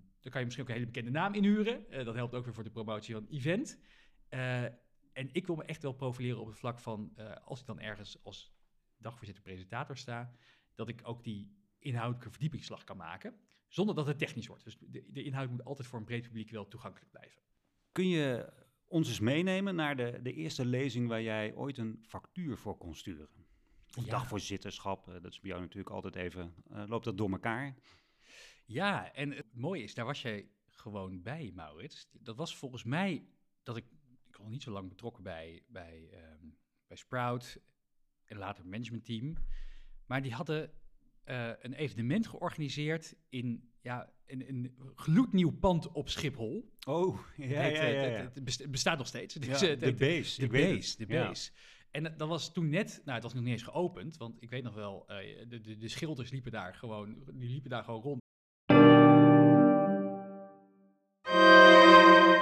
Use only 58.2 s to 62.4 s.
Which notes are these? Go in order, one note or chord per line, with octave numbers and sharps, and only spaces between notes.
B2 D#3 G3 D4 D5
F#3 E4 C5 D#5 G6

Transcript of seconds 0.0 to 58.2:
dan kan je misschien ook een hele bekende naam inhuren. Eh, dat helpt ook weer voor de promotie van het event. Eh, en ik wil me echt wel profileren op het vlak van, eh, als ik dan ergens als dagvoorzitter-presentator sta, dat ik ook die inhoudelijke verdiepingsslag kan maken, zonder dat het technisch wordt. Dus de, de inhoud moet altijd voor een breed publiek wel toegankelijk blijven. Kun je ons eens meenemen naar de, de eerste lezing waar jij ooit een factuur voor kon sturen? Of Ja. dagvoorzitterschap, dat is bij jou natuurlijk altijd even, loopt dat door elkaar? Ja, en het mooie is, daar was jij gewoon bij, Maurits. Dat was volgens mij dat ik, ik was niet zo lang betrokken bij, bij, ehm, bij Sprout en later het managementteam. Maar die hadden eh, een evenement georganiseerd in ja, een, een gloednieuw pand op Schiphol. Oh, ja, Het ja, heet, ja. ja. het- het best- bestaat nog steeds. Het de heet- Base, De Base, de Ja. Base. En dat- was toen net, nou het was nog niet eens geopend, want ik weet nog wel, eh, de, de, de schilders liepen daar gewoon, die liepen daar gewoon rond.